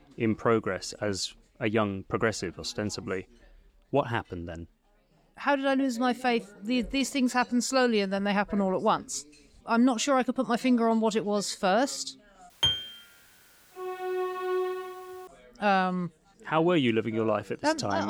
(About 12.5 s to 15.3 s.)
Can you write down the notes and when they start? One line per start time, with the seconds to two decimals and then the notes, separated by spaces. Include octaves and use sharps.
12.63 G7
13.75 F#4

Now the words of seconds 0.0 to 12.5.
in progress as a young progressive, ostensibly. What happened then? How did I lose my faith? These, these things happen slowly and then they happen all at once. I'm not sure I could put my finger on what it was first.